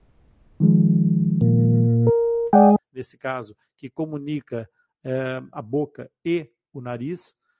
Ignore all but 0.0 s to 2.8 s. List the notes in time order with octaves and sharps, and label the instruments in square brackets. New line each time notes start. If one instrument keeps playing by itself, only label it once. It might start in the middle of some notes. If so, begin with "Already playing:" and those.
[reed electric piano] D#3 F3 G#3
[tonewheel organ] A#2
[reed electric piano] A#4
[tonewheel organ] G#3 [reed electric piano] D5 F#5 G5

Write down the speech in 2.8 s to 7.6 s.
nesse caso, que comunica é, a boca e o nariz.